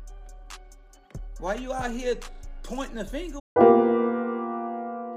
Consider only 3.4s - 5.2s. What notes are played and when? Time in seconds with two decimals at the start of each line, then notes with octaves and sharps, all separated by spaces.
3.56 A#3 B3 F4 G4 B4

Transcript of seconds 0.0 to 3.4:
Why you out here pointing a finger?